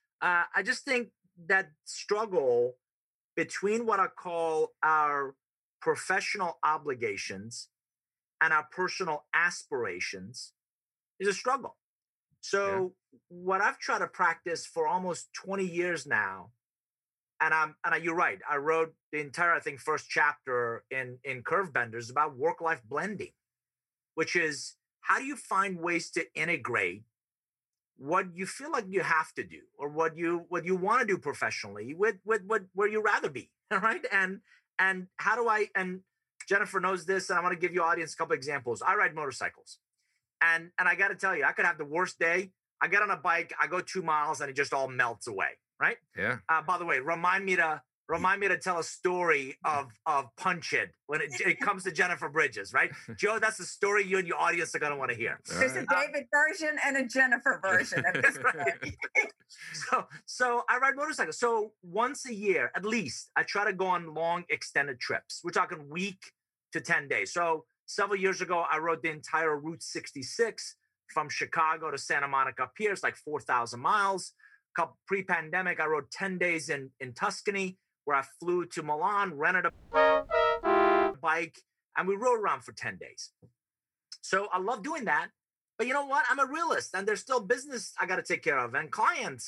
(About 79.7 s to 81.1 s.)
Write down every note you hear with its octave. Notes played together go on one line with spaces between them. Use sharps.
C#4 A#4 C#5 D#5
A#4 D#5 E5
G#3 E4 F4 G4